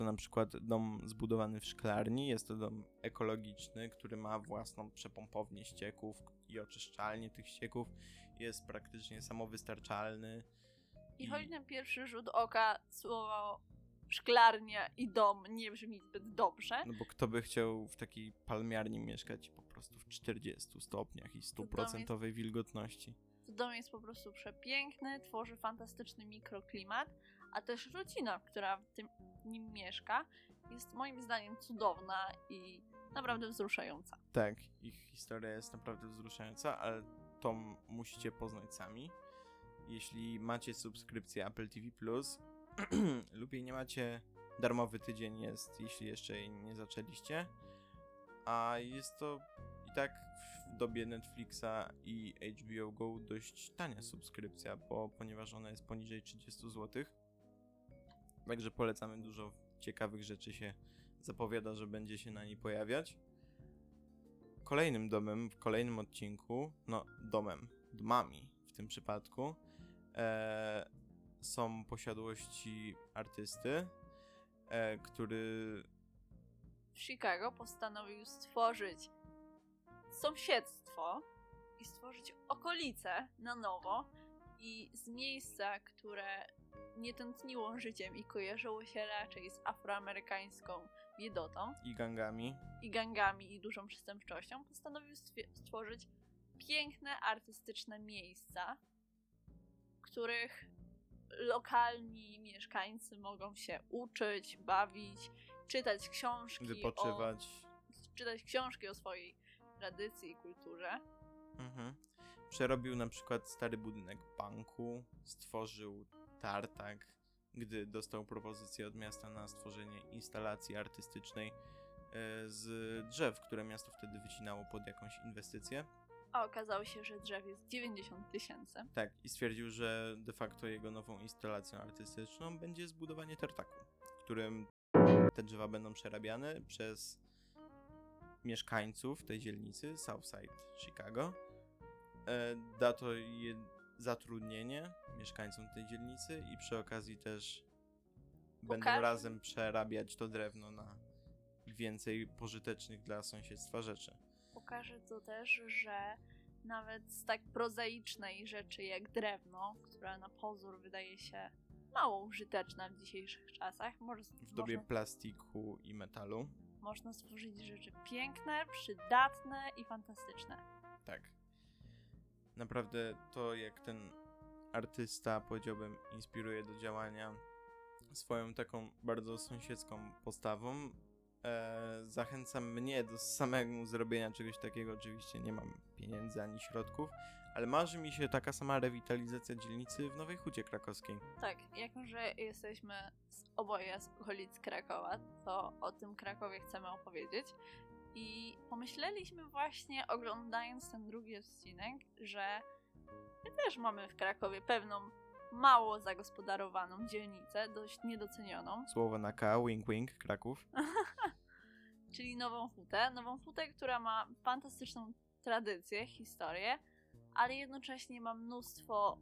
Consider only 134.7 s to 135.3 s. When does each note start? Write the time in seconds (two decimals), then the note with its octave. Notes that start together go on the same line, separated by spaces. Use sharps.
134.94 A#1 G#2 F#3 B3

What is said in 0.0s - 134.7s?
to na przykład dom zbudowany w szklarni, jest to dom ekologiczny, który ma własną przepompownię ścieków i oczyszczalnię tych ścieków, jest praktycznie samowystarczalny. I choć na pierwszy rzut oka słowo szklarnia i dom nie brzmi zbyt dobrze, No bo kto by chciał w takiej palmiarni mieszkać po prostu w 40 stopniach i stuprocentowej wilgotności. to dom jest po prostu przepiękny, tworzy fantastyczny mikroklimat, a też rodzina, która w tym nim mieszka, jest moim zdaniem cudowna i naprawdę wzruszająca. Tak, ich historia jest naprawdę wzruszająca, ale to musicie poznać sami. Jeśli macie subskrypcję Apple TV lub jej nie macie, darmowy tydzień jest, jeśli jeszcze jej nie zaczęliście. A jest to i tak w dobie Netflixa i HBO Go dość tania subskrypcja, bo ponieważ ona jest poniżej 30 zł. Także polecamy dużo ciekawych rzeczy się zapowiada, że będzie się na niej pojawiać. Kolejnym domem w kolejnym odcinku, no domem, domami w tym przypadku, e, są posiadłości artysty, e, który W Chicago postanowił stworzyć sąsiedztwo i stworzyć okolice na nowo i z miejsca, które nie tętniło życiem i kojarzyło się raczej z afroamerykańską biedotą i gangami, i gangami i dużą przestępczością, postanowił stworzyć piękne, artystyczne miejsca, w których lokalni mieszkańcy mogą się uczyć, bawić, czytać książki wypoczywać. o czytać książki o swojej tradycji i kulturze. Mhm. Przerobił na przykład stary budynek banku, stworzył tartak, gdy dostał propozycję od miasta na stworzenie instalacji artystycznej e, z drzew, które miasto wtedy wycinało pod jakąś inwestycję. A okazało się, że drzew jest 90 tysięcy. Tak, i stwierdził, że de facto jego nową instalacją artystyczną będzie zbudowanie tartaku, w którym